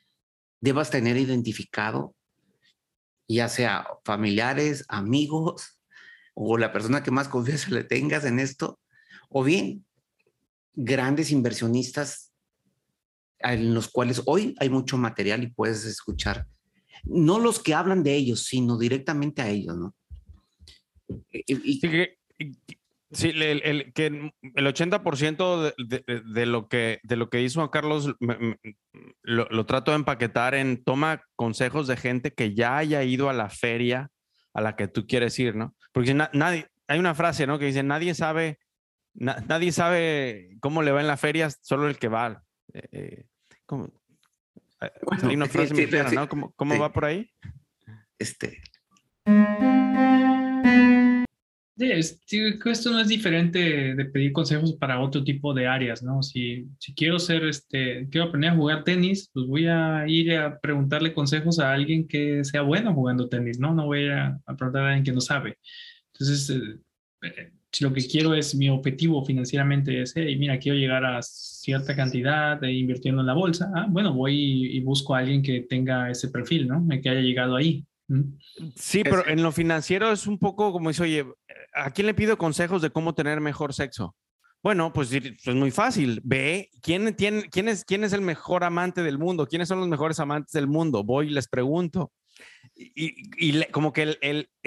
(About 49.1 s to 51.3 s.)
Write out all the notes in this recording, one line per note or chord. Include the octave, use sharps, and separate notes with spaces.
G#3
C4
C4
B3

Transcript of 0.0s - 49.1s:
Debas tener identificado, ya sea familiares, amigos o la persona que más confianza le tengas en esto, o bien grandes inversionistas en los cuales hoy hay mucho material y puedes escuchar, no los que hablan de ellos, sino directamente a ellos, ¿no? sí, el, el, el 80% de, de, lo que, de lo que hizo Carlos lo, lo, trato de empaquetar en toma consejos de gente que ya haya ido a la feria a la que tú quieres ir, ¿no? Porque nadie, hay una frase, ¿no? Que dice, nadie sabe, nadie sabe cómo le va en la feria, solo el que va. Eh, eh, ¿cómo? Hay una frase ¿no? ¿Cómo, va por ahí? Este.